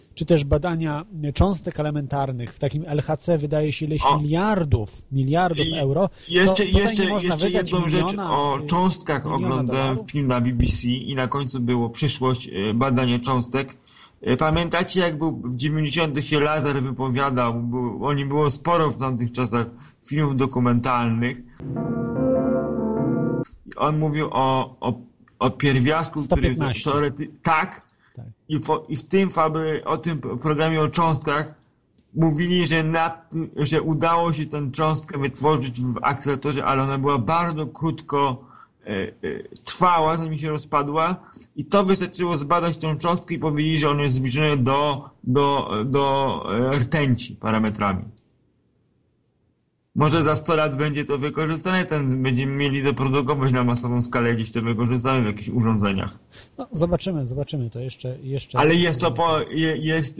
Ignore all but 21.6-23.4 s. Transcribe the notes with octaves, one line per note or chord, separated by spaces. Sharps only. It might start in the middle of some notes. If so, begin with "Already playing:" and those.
Already playing: E1 D2 C3 E3
A#3
D2 D3 A#3 C4
A#3 C4
A#3
A3
D2 C3 E3 A#3